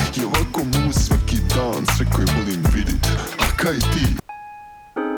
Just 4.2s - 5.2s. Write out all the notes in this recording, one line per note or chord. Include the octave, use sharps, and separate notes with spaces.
G#5
C4 C#4 D#4 G#4 A4 C5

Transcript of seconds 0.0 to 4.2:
I ovako mogu svaki dan sve koji volim vidit kaj ti,